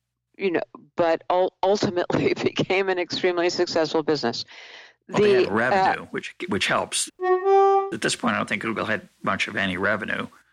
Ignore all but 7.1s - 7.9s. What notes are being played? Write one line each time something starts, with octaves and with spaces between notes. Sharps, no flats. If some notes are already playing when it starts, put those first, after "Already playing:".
F#4
G4